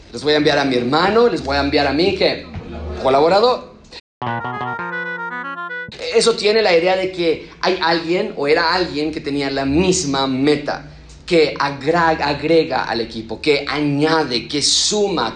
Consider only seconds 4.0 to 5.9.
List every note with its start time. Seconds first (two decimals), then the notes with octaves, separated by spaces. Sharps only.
4.22 B2
4.27 A#2 B4
4.40 B2 A#4
4.53 G#4
4.61 B2 A#4
4.78 F3 A#4
4.92 B4
5.05 B4
5.17 A#4
5.30 B3
5.44 C#4
5.56 F4
5.70 B4